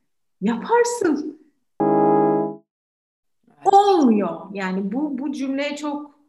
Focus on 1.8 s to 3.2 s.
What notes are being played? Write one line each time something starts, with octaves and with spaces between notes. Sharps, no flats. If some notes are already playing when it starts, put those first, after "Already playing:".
Already playing: D#3 G#3 C#4 E4 G#4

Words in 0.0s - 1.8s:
yaparsın.